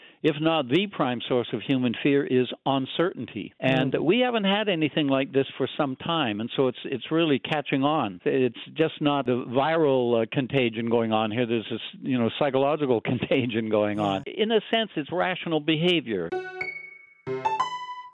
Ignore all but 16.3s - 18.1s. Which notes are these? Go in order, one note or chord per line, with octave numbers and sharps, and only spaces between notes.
F#4
C#7
C3
A5
B5